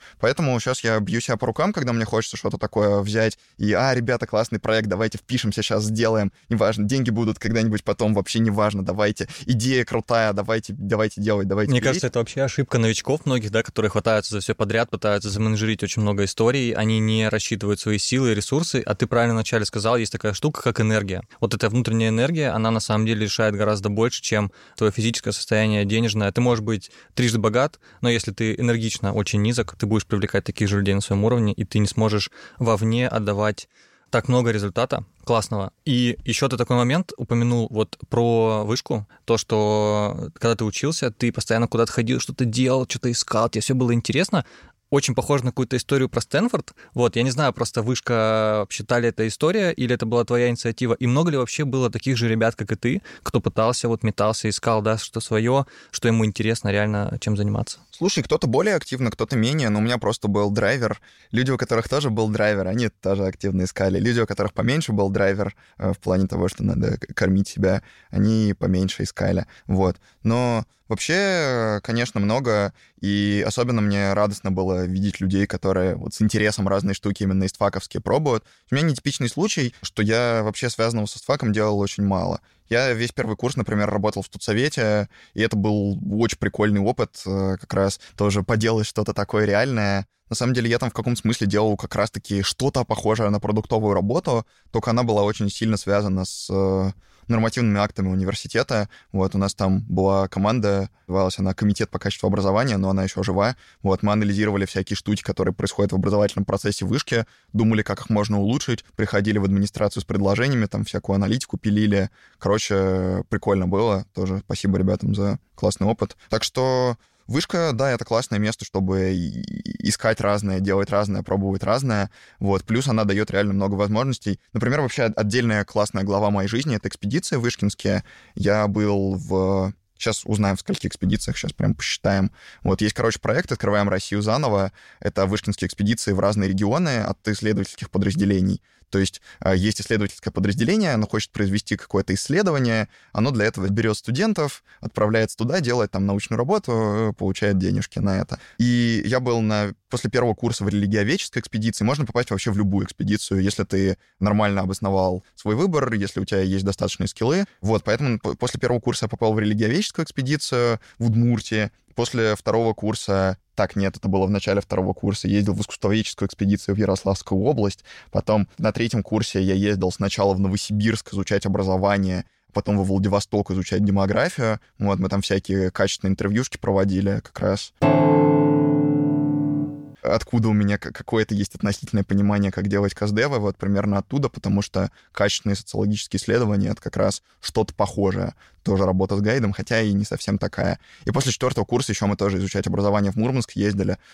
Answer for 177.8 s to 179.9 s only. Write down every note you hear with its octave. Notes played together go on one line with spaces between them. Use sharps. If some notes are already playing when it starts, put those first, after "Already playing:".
A2 D3 E3 C4 E4